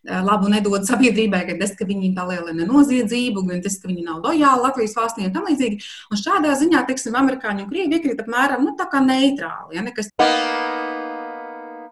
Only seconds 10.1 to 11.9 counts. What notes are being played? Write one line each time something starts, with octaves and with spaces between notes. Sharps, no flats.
A#3 B3 D#4